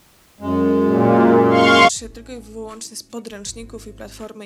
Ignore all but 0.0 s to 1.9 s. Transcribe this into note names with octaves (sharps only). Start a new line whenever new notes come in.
F#2 G#3
A#2
F5 C6 C#6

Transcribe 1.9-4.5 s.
się tylko i wyłącznie z podręczników i platformy